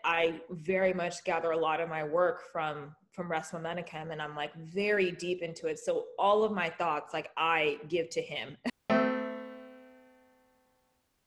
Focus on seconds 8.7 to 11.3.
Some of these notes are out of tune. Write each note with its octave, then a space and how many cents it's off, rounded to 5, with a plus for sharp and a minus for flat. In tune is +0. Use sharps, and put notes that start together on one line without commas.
A3 +10 C4 -35 E5 +0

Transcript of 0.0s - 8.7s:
I very much gather a lot of my work from from Resmaa Menakem, and I'm like very deep into it. So all of my thoughts, like I give to him.